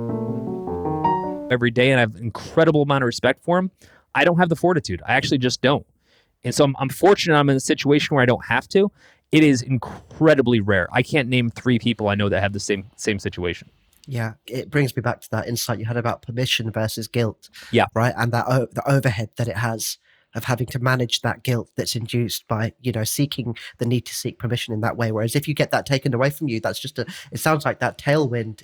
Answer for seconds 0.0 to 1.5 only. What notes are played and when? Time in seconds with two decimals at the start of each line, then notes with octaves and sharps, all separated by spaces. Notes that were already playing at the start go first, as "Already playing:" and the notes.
Already playing: A#2
0.09 A3
0.28 C3
0.47 F#3
0.67 F2
0.85 D#3
1.04 F#3 A#5
1.23 D4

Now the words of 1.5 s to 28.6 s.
every day, and I have an incredible amount of respect for them. I don't have the fortitude. I actually just don't. And so I'm, I'm fortunate I'm in a situation where I don't have to. It is incredibly rare. I can't name three people I know that have the same same situation. Yeah, it brings me back to that insight you had about permission versus guilt. Yeah. Right. And that o- the overhead that it has of having to manage that guilt that's induced by, you know, seeking the need to seek permission in that way. Whereas if you get that taken away from you, that's just a, it sounds like that tailwind